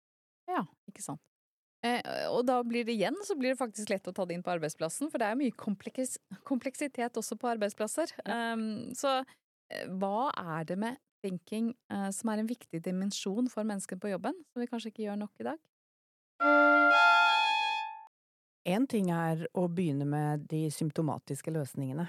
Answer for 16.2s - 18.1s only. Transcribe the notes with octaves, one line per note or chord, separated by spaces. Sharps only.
D4 F5
G#5 A5